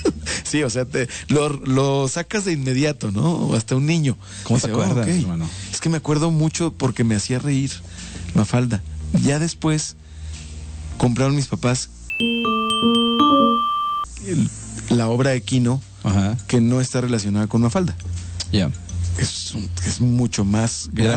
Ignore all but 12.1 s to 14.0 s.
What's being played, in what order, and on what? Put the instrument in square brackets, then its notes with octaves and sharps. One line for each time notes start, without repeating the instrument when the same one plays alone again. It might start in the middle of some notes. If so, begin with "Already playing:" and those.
Already playing: [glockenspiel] E7
[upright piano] A#3 [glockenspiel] G7
[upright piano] A3 [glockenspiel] D6
[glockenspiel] G7
[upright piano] A#3
[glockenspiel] G7
[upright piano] D4 [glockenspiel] D6
[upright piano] C#4
A#3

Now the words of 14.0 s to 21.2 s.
el- la obra de Kino que no está relacionada con Mafalda. Ya. Es, un- es mucho más ¿Eran grande.